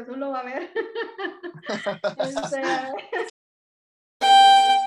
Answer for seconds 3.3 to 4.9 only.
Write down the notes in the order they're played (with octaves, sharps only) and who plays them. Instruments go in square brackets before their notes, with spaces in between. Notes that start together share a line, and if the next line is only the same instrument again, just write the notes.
[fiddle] G5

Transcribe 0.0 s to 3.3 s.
Azul, lo va a ver. Este,